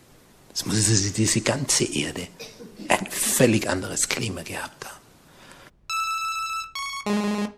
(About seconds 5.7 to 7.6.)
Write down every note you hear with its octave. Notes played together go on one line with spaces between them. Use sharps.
E6
C#6
G#3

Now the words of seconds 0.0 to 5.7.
Es muss also diese ganze Erde ein völlig anderes Klima gehabt haben.